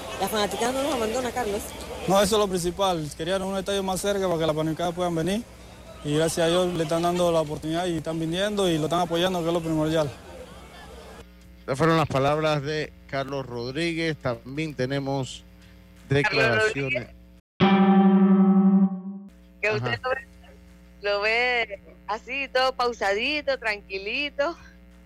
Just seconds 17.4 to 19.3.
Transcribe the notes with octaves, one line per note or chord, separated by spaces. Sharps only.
F#3 G3 G5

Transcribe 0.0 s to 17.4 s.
la fanaticada no nos abandona, Carlos. No, eso es lo principal, querían un estadio más cerca para que las fanaticadas puedan venir y gracias a Dios le están dando la oportunidad y están viniendo y lo están apoyando, que es lo primordial. Estas fueron las palabras de Carlos Rodríguez, también tenemos declaraciones.